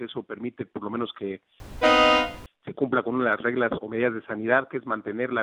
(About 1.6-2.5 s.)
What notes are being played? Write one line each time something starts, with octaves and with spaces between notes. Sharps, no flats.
B3 C4 D#4 B4 D#5 F5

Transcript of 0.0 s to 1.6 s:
eso permite por lo menos que